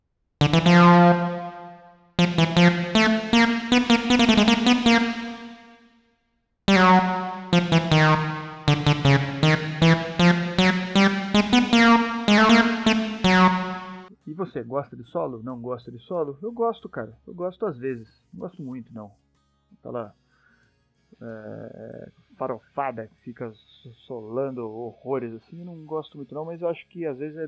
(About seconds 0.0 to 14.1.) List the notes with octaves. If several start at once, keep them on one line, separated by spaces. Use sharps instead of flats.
D3
E3
F3
F3
E3
F3
A3
A#3
B3
A#3
B3
A#3
A3
G#3
A#3
B3
A#3
G3
F#3
F3
E3
D#3
D3
D3
C#3
D#3
E3
F3
F#3
G3
G#3
B3
A#3
G#3
A3
A#3
A3
F#3